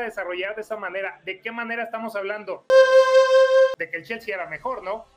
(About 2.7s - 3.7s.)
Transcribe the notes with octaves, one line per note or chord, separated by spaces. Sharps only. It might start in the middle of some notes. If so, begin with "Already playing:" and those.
Already playing: C5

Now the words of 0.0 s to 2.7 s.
a desarrollar de esa manera. ¿De qué manera estamos hablando?